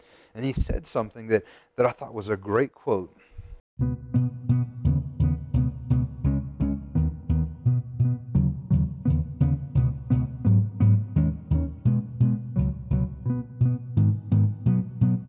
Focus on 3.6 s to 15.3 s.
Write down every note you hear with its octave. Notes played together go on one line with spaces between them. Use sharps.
C#2 B2 B3
B2 B3
B2 B3
D#2 C#3 B3
D#2 C#3 B3
C#2 B2 B3
C#2 B2 B3
C#2 C#3 G#3 C#4
C#2 C#3 G#3 C#4
D#2 D#3 B3
D#2 D#3 B3
B2 B3
B2
B3
D#2 C#3 F#3
D#2 C#3 F#3
D#2 C#3 B3
D#2 C#3 B3
C#2 B2 B3
C#2 B2 B3
G#2 F#3 B3
G#2 F#3 B3
D#2 D#3 G#3 C#4
D#2 D#3 G#3 C#4
B2 G#3 B3
B2 G#3 B3
C#2 B2 F#3
C#2 B2 F#3
B2 B3
B2
B3
G#2 D#3 B3
G#2 D#3 B3
B2 F#3 B3
B2 F#3 B3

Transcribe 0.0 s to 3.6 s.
And he said something that, that I thought was a great quote.